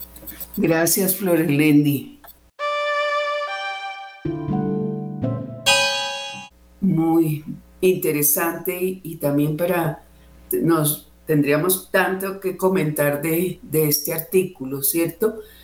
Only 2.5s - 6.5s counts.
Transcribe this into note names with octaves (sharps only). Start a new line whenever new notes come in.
D5
G5
D3 E4 F4
D3 G3 A3 F#5
A#2 B3 C#4 C5 E5
C#5 G5 G#5 B5 D#6